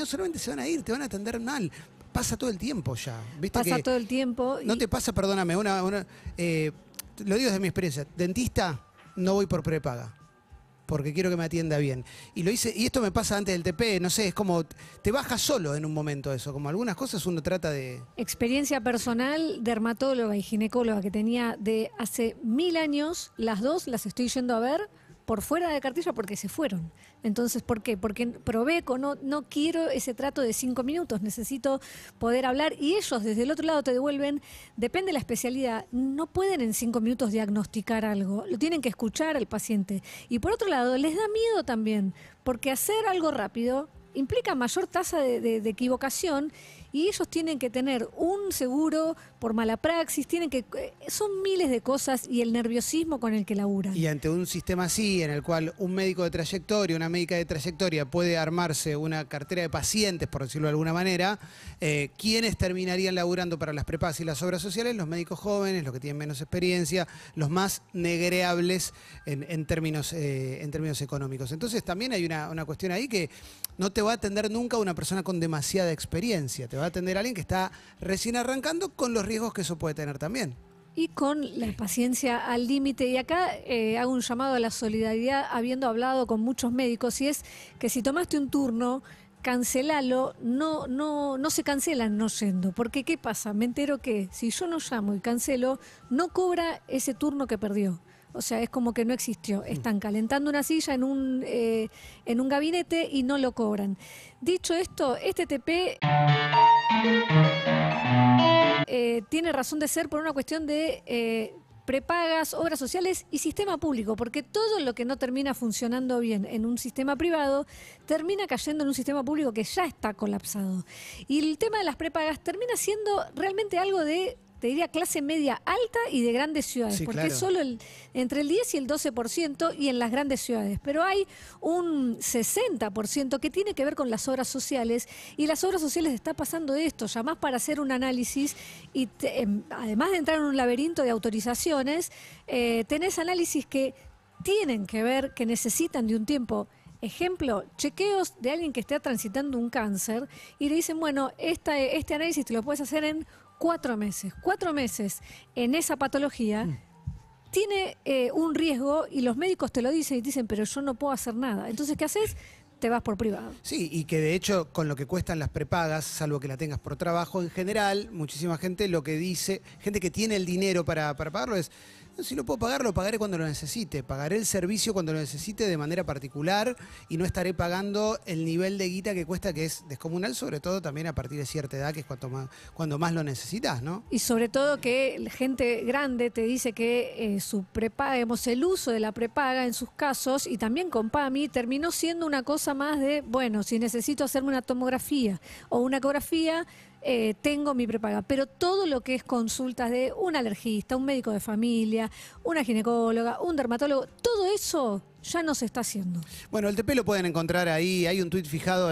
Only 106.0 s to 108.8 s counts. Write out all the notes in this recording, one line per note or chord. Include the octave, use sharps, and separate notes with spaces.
D3
D3
A#5
A3
A#4
D#3
C#5
D#2
A5
B2
E4
D3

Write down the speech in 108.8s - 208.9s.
eh, tiene razón de ser por una cuestión de eh, prepagas, obras sociales y sistema público, porque todo lo que no termina funcionando bien en un sistema privado termina cayendo en un sistema público que ya está colapsado. Y el tema de las prepagas termina siendo realmente algo de te diría clase media alta y de grandes ciudades, Sí, porque claro. es solo el, entre el 10 y el 12% y en las grandes ciudades. Pero hay un 60% que tiene que ver con las obras sociales y las obras sociales está pasando esto, llamás para hacer un análisis y te- em, además de entrar en un laberinto de autorizaciones, eh, tenés análisis que tienen que ver, que necesitan de un tiempo. Ejemplo, chequeos de alguien que esté transitando un cáncer y le dicen, bueno, esta, este análisis te lo puedes hacer en cuatro meses. Cuatro meses en esa patología tiene eh, un riesgo y los médicos te lo dicen y dicen, pero yo no puedo hacer nada. Entonces, ¿qué haces? Te vas por privado. Sí, y que de hecho con lo que cuestan las prepagas, salvo que la tengas por trabajo, en general, muchísima gente lo que dice, gente que tiene el dinero para, para pagarlo es, Si lo puedo pagar, lo pagaré cuando lo necesite. Pagaré el servicio cuando lo necesite de manera particular y no estaré pagando el nivel de guita que cuesta, que es descomunal, sobre todo también a partir de cierta edad, que es cuanto más, cuando más lo necesitas, ¿no? Y sobre todo que gente grande te dice que eh, su prepaga, el uso de la prepaga en sus casos y también con PAMI terminó siendo una cosa más de, bueno, si necesito hacerme una tomografía o una ecografía, eh, tengo mi prepaga. Pero todo lo que es consultas de un alergista, un médico de familia, una ginecóloga, un dermatólogo, todo eso ya no se está haciendo. Bueno, el TP lo pueden encontrar ahí. Hay un tweet fijado